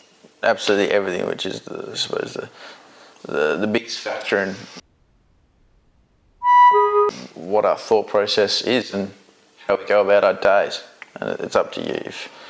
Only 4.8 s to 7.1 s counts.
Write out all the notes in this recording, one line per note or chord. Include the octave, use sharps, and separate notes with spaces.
B5
G#4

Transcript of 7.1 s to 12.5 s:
what our thought process is and how we go about our days. And it's up to you. If